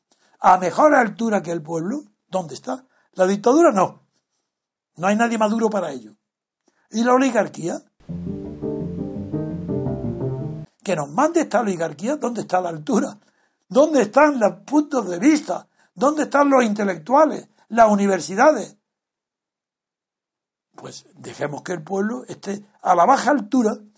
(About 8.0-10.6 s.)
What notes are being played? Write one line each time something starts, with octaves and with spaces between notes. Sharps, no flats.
F2
D3 G3
D2
D3 A3 D#4 G4
F2
D3 G3 C4
G2
D#3 A3 D#4 A#4
F2
C3 G3 D4 A4
C2
A#2 F3
C3
D#3 A3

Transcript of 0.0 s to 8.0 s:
¿A mejor altura que el pueblo? ¿Dónde está? La dictadura no. No hay nadie maduro para ello. ¿Y la oligarquía?